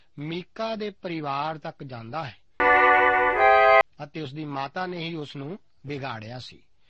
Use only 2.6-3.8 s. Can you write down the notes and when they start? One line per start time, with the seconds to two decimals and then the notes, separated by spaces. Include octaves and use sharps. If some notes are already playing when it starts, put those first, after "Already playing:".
Already playing: D4 F#4 B4
3.33 G#4 C5 E5 G5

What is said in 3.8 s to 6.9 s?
ਅਤੇ ਉਸ ਦੀ ਮਾਤਾ ਨੇ ਹੀ ਉਸ ਨੂੰ ਵਿਗਾੜਿਆ ਸੀ।